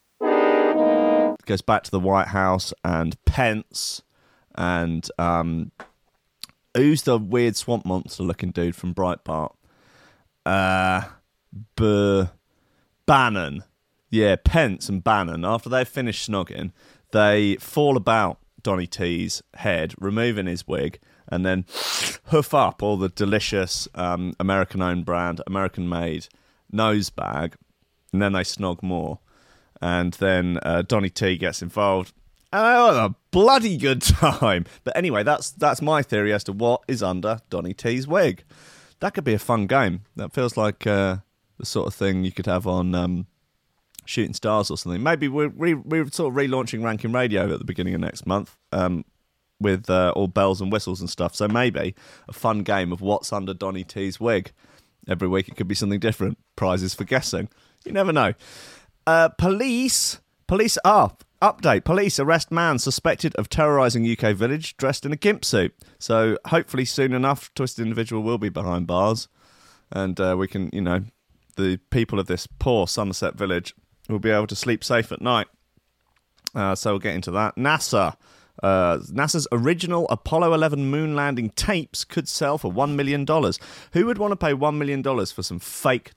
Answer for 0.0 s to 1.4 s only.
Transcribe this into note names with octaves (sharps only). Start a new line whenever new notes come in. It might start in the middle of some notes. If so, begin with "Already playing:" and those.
B3 D4 D#4 G4 G#4 A#4
A2 G#3 A#3 B3 D#4